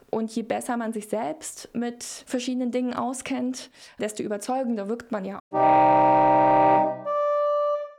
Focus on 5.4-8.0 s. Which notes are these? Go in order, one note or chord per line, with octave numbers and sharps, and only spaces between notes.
C3 G3 D#4 G4
D5